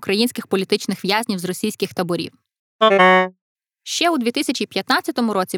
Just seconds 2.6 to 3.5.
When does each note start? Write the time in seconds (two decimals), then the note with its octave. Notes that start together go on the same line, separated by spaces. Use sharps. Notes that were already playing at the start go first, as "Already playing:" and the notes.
2.82 A3
2.90 G3
2.99 F#3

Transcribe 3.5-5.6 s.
Ще у 2015 році